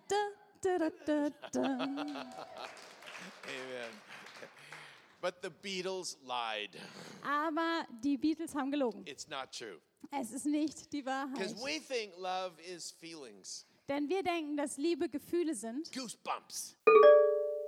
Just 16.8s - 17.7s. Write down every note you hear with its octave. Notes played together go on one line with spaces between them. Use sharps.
A4
G#4
D5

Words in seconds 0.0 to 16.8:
Da, da, da, da. Amen. But the Beatles lied. Aber die Beatles haben gelogen. It's not true. Es ist nicht die Because Wahrheit. we think love is feelings, Denn wir denken, dass Liebe Gefühle sind goosebumps.